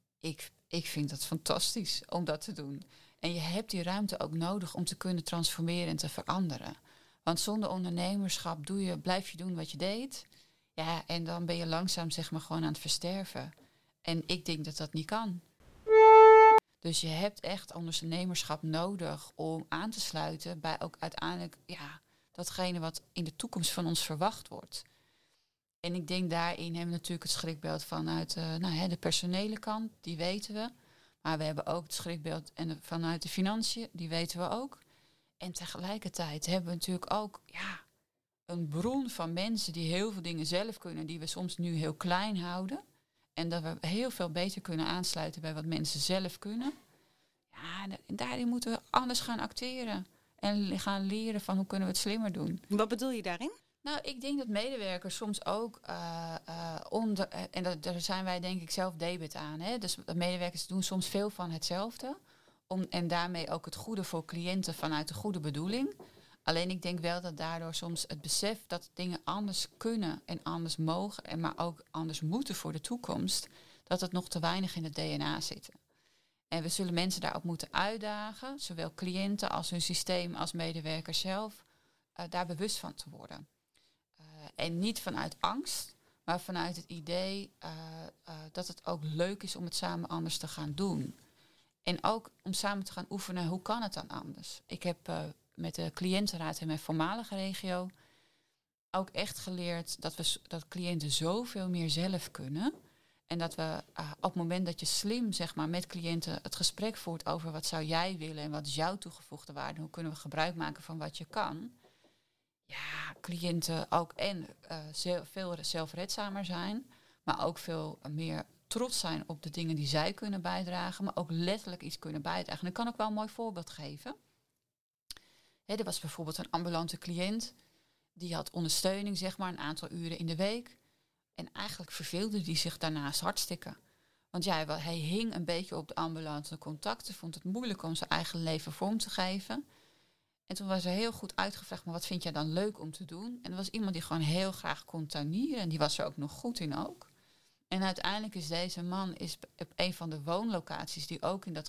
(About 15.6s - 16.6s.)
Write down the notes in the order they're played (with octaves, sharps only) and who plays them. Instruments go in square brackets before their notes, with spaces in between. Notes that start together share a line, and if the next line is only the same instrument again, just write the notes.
[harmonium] A4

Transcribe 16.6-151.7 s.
Dus je hebt echt ondernemerschap nodig om aan te sluiten bij ook uiteindelijk ja, datgene wat in de toekomst van ons verwacht wordt. En ik denk daarin hebben we natuurlijk het schrikbeeld vanuit uh, nou, hè, de personele kant, die weten we. Maar we hebben ook het schrikbeeld en vanuit de financiën, die weten we ook. En tegelijkertijd hebben we natuurlijk ook ja, een bron van mensen die heel veel dingen zelf kunnen, die we soms nu heel klein houden. En dat we heel veel beter kunnen aansluiten bij wat mensen zelf kunnen. Ja, en daarin moeten we anders gaan acteren. En gaan leren van hoe kunnen we het slimmer doen. Wat bedoel je daarin? Nou, ik denk dat medewerkers soms ook uh, uh, onder. En dat, daar zijn wij denk ik zelf debet aan. Hè? Dus medewerkers doen soms veel van hetzelfde. Om, en daarmee ook het goede voor cliënten vanuit de goede bedoeling. Alleen ik denk wel dat daardoor soms het besef dat dingen anders kunnen en anders mogen, en maar ook anders moeten voor de toekomst, dat het nog te weinig in het DNA zit. En we zullen mensen daarop moeten uitdagen, zowel cliënten als hun systeem als medewerkers zelf, uh, daar bewust van te worden. Uh, en niet vanuit angst, maar vanuit het idee uh, dat het ook leuk is om het samen anders te gaan doen. En ook om samen te gaan oefenen, hoe kan het dan anders? Ik heb met de cliëntenraad in mijn voormalige regio ook echt geleerd dat we dat cliënten zoveel meer zelf kunnen. En dat we uh, op het moment dat je slim zeg maar, met cliënten het gesprek voert over wat zou jij willen en wat is jouw toegevoegde waarde, hoe kunnen we gebruik maken van wat je kan. Ja, cliënten ook en uh, veel zelfredzamer zijn, maar ook veel meer trots zijn op de dingen die zij kunnen bijdragen, maar ook letterlijk iets kunnen bijdragen. En ik kan ook wel een mooi voorbeeld geven er was bijvoorbeeld een ambulante cliënt, die had ondersteuning, zeg maar, een aantal uren in de week. En eigenlijk verveelde die zich daarnaast hartstikke. Want ja, hij hing een beetje op de ambulante contacten, vond het moeilijk om zijn eigen leven vorm te geven. En toen was er heel goed uitgevraagd, maar wat vind jij dan leuk om te doen? En er was iemand die gewoon heel graag kon tuinieren en die was er ook nog goed in ook. En uiteindelijk is deze man is op een van de woonlocaties die ook in dat